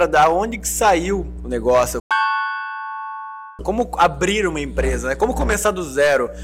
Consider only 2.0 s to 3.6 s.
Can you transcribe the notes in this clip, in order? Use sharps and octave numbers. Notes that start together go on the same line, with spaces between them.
A5 C#6 F#6 G6